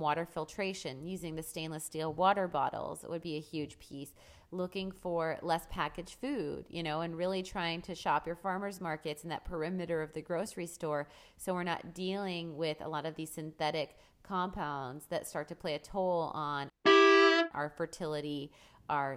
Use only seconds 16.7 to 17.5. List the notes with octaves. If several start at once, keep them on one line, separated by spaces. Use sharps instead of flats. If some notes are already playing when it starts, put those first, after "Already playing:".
E4 G4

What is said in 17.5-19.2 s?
our fertility, our